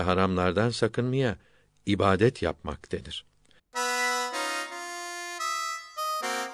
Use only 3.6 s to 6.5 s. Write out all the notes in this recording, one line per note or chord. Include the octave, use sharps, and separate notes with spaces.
B3 E5 B5
C#4 D#4 F4
F4
E5 D#6
D#5
A#3 C4 F#4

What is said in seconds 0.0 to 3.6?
haramlardan sakınmaya ibadet yapmak denir.